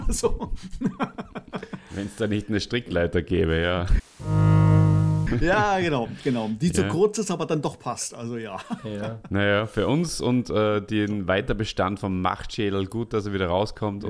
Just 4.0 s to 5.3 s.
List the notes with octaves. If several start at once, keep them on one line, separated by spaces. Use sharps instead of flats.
G#1 D#3